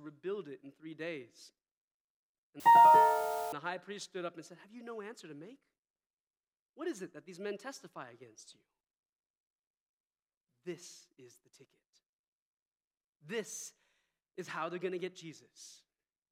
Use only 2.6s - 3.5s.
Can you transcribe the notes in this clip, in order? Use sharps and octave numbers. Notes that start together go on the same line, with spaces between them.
A#5
F5
D#5
A4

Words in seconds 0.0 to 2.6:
rebuild it in three days. And